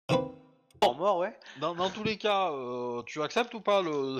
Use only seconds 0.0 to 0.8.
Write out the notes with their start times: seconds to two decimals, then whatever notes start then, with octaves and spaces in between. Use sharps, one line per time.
0.09 C3 D#3 A#3 C4 B4